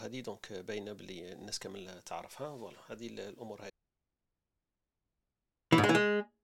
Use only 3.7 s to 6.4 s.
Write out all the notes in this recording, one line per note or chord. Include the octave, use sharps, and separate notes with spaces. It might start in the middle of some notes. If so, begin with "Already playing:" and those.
E3
G#2
G#3
E3
G#3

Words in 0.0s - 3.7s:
هذه donc باينة باللي الناس كامل تعرفها. voilà هذه الأمور